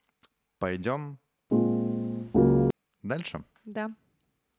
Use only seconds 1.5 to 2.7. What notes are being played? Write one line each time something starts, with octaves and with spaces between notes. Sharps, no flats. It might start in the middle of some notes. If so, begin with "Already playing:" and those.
A#2 G#3 C4 F4
C#2 C#3 F#3 A#3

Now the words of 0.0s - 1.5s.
пойдем